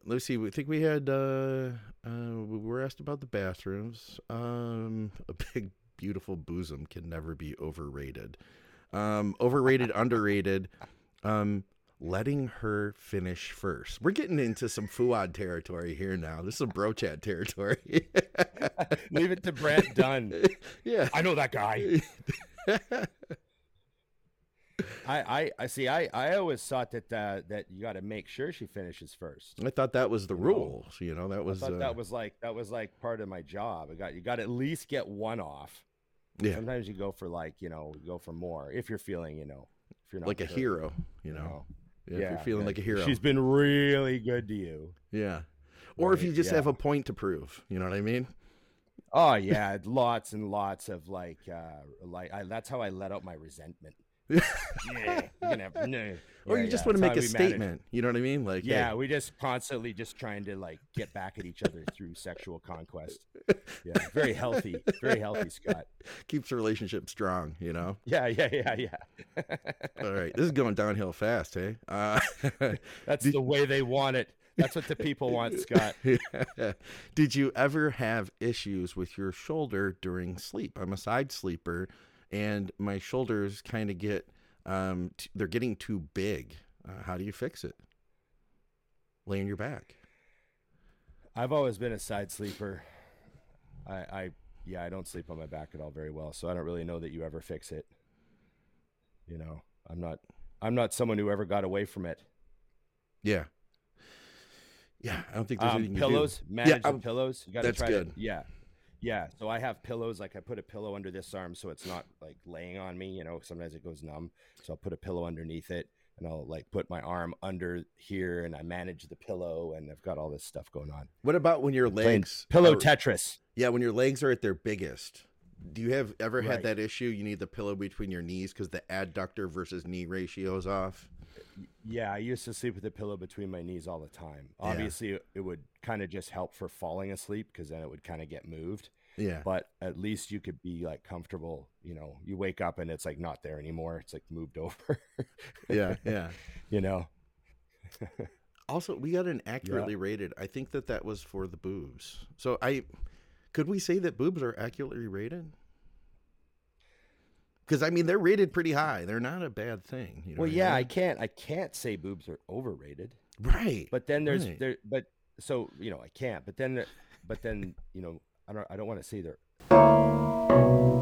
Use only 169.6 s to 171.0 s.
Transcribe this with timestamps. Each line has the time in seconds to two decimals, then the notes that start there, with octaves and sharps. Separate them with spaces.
169.71 D2 A#3 E4 F4 C#5
170.50 C2 B2 C#5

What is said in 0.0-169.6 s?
Let's see. We think we had uh uh we were asked about the bathrooms. Um a big beautiful bosom can never be overrated. Um overrated, underrated. Um letting her finish first. We're getting into some Fouad territory here now. This is some bro chat territory. Leave it to Brent Dunn. yeah. I know that guy. I, I, I see. I, I always thought that uh, that you got to make sure she finishes first. I thought that was the rules, you know. That I was thought uh, that was like that was like part of my job. I got you got to at least get one off. yeah, Sometimes you go for like you know you go for more if you're feeling you know if you're not like a hero, you you know. Know. Yeah, if you're feeling like a hero. She's been really good to you. Yeah. Or if you just yeah. have a point to prove, you know what I mean? Oh yeah, lots and lots of like uh like I, that's how I let out my resentment. Yeah, you no. or Yeah, you just yeah, want to that's make a we manage. statement, you know what I mean? Like, Yeah, hey, we just constantly just trying to like get back at each other through sexual conquest. Yeah, very healthy, very healthy, Scott. keeps the relationship strong, you know? Yeah, yeah, yeah, yeah. All right. This is going downhill fast, hey? Uh, That's the way they want it. That's what the people want, Scott. did you ever have issues with your shoulder during sleep? I'm a side sleeper and my shoulders kind of get, um, t- they're getting too big. Uh, how do you fix it? Lay on your back. I've always been a side sleeper. I, I, yeah, I don't sleep on my back at all very well, so I don't really know that you ever fix it. You know, I'm not, I'm not someone who ever got away from it. Yeah. Yeah. I don't think there's Um, anything you do. pillows, manage I'm- the pillows. You got to that's try good. to, yeah, yeah. So I have pillows. Like I put a pillow under this arm, so it's not like laying on me. You know, sometimes it goes numb. So I'll put a pillow underneath it, and I'll like put my arm under here, and I manage the pillow, and I've got all this stuff going on. What about when your legs pillow are- Tetris. Yeah, when your legs are at their biggest. Do you have ever had Right. that issue? You need the pillow between your knees because the adductor versus knee ratio is off. Yeah, I used to sleep with a pillow between my knees all the time. Obviously, it- it would kind of just help for falling asleep because then it would kind of get moved. Yeah. but at least you could be like comfortable. You know, you wake up and it's like not there anymore. It's like moved over. yeah. Yeah. you know, Also, we got an accurately rated. I think that that was for the boobs. So I could we say that boobs are accurately rated? Because I mean, they're rated pretty high. They're not a bad thing. You know well, yeah, I mean? can't, I can't say boobs are overrated, right. but then there's Right. there, but so you know, I can't. But then, but then you know, I don't, I don't want to say they're